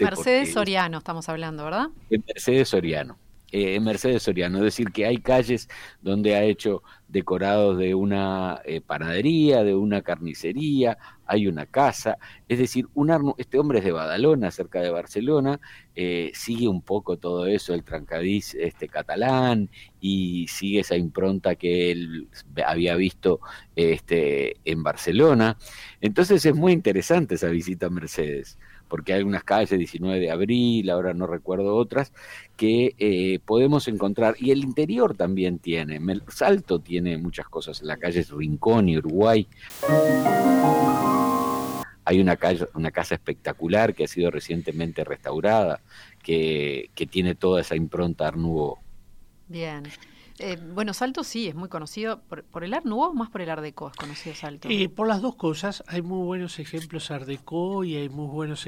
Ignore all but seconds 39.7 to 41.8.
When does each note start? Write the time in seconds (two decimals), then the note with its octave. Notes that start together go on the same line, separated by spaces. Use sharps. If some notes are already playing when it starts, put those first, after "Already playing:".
39.83 C#5
39.88 D#3 D#5
40.08 C3
40.25 G3 F5
40.44 C4
40.62 D#3 G#5
40.82 C3
40.88 D#6
41.01 G3 C6
41.12 C#6